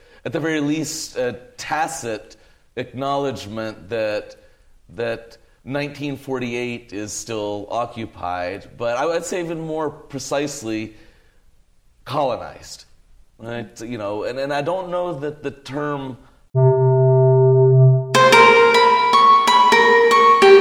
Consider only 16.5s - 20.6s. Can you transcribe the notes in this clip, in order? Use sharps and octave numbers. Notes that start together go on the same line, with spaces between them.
C3
C5
A#4
B5
C#6
B5
A#4
C#6
G4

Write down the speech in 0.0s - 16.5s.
at the very least, a tacit acknowledgement that, that 1948 is still occupied, but I would say even more precisely, colonized. Right? You know, and, and I don't know that the term